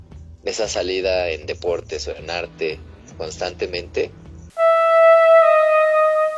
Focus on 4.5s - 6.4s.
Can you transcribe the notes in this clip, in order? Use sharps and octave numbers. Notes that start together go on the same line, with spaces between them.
E5
D#5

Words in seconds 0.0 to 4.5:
esa salida en deportes o en arte constantemente,